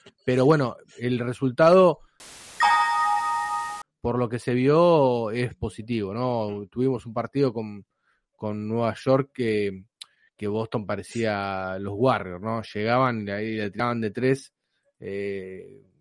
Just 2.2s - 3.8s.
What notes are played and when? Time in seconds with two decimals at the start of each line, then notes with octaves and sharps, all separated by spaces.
2.60 G#5 A#5 D#6 A#6